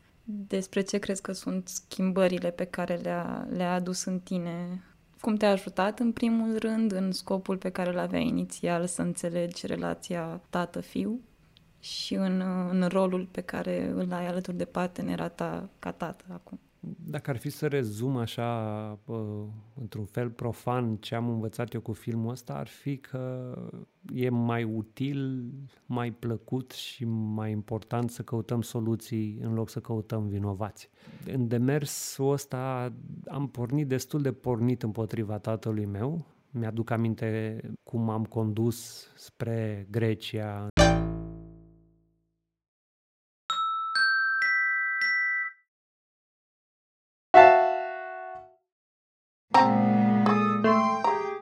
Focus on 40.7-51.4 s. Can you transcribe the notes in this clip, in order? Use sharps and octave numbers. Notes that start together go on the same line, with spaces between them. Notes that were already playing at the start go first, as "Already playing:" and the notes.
A1 D5 G5
E6
G6
B6
B6
F#4 E5 F5 A5
A#2 C#3 G#3 B3 C4 A5 A#5
G#4 A4 D#6
A3 G5 C6
G4 G#4 A#5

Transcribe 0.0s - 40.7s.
despre ce crezi că sunt schimbările pe care le-a, le-a adus în tine? Cum te-a ajutat, în primul rând, în scopul pe care îl avea inițial, să înțelegi relația tată-fiu și în, în rolul pe care îl ai alături de partenera ta ca tată acum? Dacă ar fi să rezum așa, într-un fel profan, ce am învățat eu cu filmul ăsta, ar fi că e mai util, mai plăcut și mai important să căutăm soluții în loc să căutăm vinovați. În demersul ăsta am pornit destul de pornit împotriva tatălui meu, mi-aduc aminte cum am condus spre Grecia